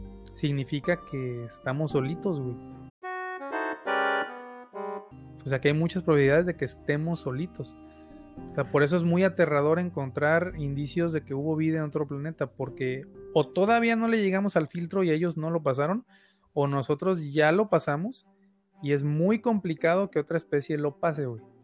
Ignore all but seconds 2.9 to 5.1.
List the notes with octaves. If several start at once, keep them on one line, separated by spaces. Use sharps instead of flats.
F#4
C#4
D#4 E4 F#4 A4 C5
G#3 C#4 G4 A#4 B4 D5
B3
G3 G#3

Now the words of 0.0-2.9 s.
significa que estamos solitos, güey.